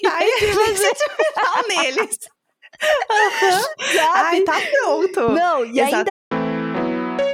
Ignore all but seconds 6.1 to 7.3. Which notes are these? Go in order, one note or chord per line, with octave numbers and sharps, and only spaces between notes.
E3 A3 C4 E4
F#3 B3 E4
C#5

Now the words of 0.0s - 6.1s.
Ai, licite final neles. Uhum. Tá. Não, e Exatamente.